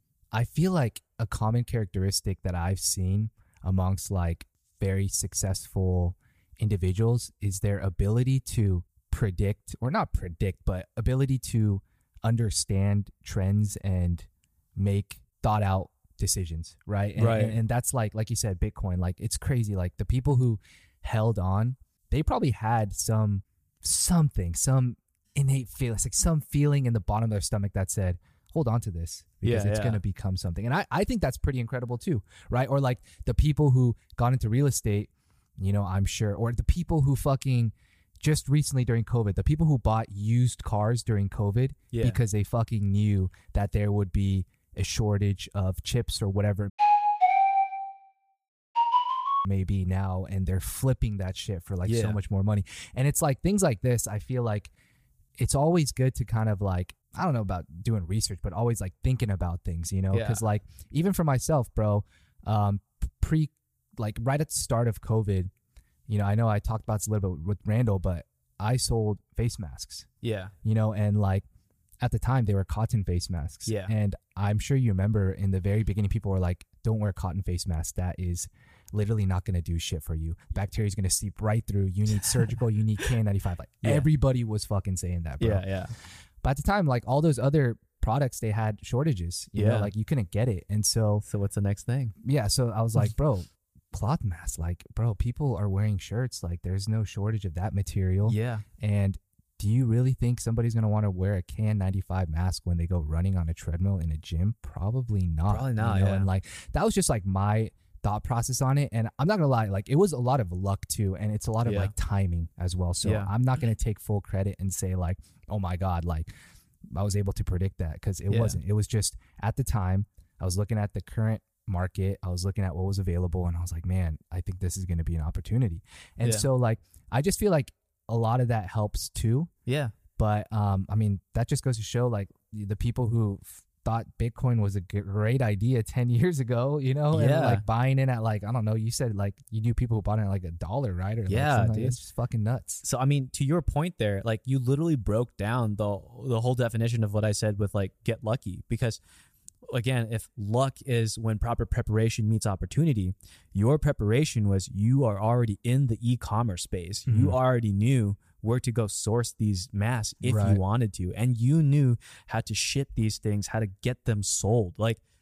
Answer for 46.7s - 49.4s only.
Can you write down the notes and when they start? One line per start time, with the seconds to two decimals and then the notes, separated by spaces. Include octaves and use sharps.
46.79 G#5
47.21 F#5
47.28 G5
48.76 A#5
48.92 B5
49.09 C6
49.25 C#6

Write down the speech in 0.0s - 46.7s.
I feel like a common characteristic that I've seen amongst like very successful individuals is their ability to predict or not predict, but ability to understand trends and make thought out decisions, right? And, Right. And, and that's like, like you said, Bitcoin, like it's crazy. Like the people who held on, they probably had some, something, some innate feeling, like some feeling in the bottom of their stomach that said, hold on to this because Yeah, it's yeah. going to become something. And I, I think that's pretty incredible too, right? Or like the people who got into real estate, you know, I'm sure, or the people who fucking just recently during COVID, the people who bought used cars during COVID Yeah. because they fucking knew that there would be a shortage of chips or whatever it